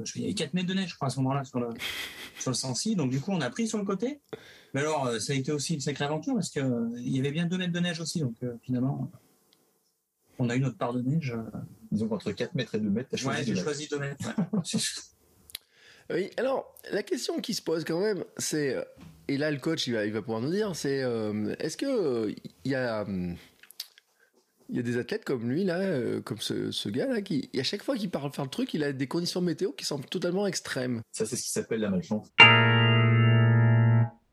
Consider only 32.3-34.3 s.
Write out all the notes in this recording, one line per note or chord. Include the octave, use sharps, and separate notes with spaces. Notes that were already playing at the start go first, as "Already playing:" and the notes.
A#2 A3 E4 G#4 A#4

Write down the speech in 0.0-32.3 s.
il y avait 4 mètres de neige, je crois, à ce moment-là, sur le, sur le Sancy. Donc, du coup, on a pris sur le côté. Mais alors, euh, ça a été aussi une sacrée aventure parce qu'il euh, il y avait bien 2 mètres de neige aussi. Donc, finalement, on a eu notre part de neige. Disons qu'entre 4 mètres et 2 mètres, tu as choisi, ouais, j'ai choisi 2 mètres. oui, alors, la question qui se pose quand même, c'est, et là, le coach, il va, il va pouvoir nous dire, c'est, est-ce que il y a il y a des athlètes comme lui, là, euh, comme ce, gars-là, qui, à chaque fois qu'il parle faire le truc, il a des conditions météo qui semblent totalement extrêmes. Ça, c'est ce qui s'appelle la malchance.